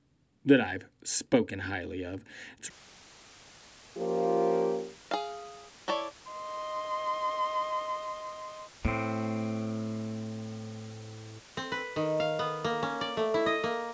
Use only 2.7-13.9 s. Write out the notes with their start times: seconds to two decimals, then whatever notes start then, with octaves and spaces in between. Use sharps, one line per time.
3.98 F3 A#3 C#4 F4 G4
5.11 G#4 F5
5.88 E4 A4 C#5 D5
6.32 D#5 C6
8.85 A2 A3 C4
11.57 C4
11.72 B4
11.96 D#3
12.20 F5
12.39 B3
12.65 A#3
12.83 C#4
13.01 D5
13.17 A3
13.34 E4
13.46 D#5
13.64 A#3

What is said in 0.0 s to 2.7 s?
that I've spoken highly of. It's